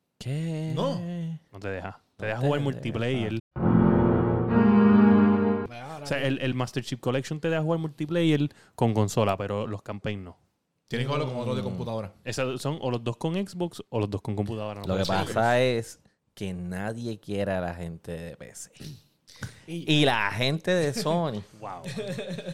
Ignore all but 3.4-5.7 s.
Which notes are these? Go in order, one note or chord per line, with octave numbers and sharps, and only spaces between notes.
F1 E2 A#2
G2 G#3 A#3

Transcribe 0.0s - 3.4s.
¿Qué? No. No te deja. Te deja jugar multiplayer.